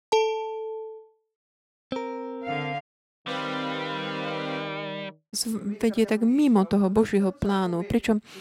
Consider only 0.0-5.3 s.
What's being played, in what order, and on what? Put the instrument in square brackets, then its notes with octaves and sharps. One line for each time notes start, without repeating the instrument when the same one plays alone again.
[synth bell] A4 A5
[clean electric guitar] C4 A#4
[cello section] D3 F5
[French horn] D#3 [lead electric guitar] G3 [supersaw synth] C4 B4 F5